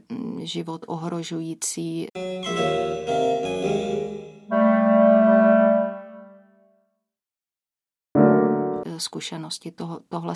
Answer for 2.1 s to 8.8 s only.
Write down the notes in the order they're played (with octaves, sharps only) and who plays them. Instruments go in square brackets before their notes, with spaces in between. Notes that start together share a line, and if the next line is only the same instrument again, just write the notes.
[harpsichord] F#3
A#1 E5 C6 C#6
D#2 A#2 C#5 E5
C3 D#3 A#3
F#2 G#5
D#2 G3 G#3
[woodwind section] G3 A3
[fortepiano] D3 F#3 A3 A#3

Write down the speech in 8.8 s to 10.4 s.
eh, zkušenosti. Toho, tohle